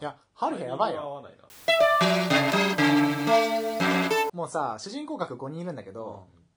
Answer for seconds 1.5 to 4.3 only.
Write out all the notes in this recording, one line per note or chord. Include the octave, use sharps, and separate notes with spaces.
E5
D5
F3
C3
F#3
C#3
A3
F2
A4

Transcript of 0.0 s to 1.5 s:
いや、春日やばいよ。タイミングが合わないな。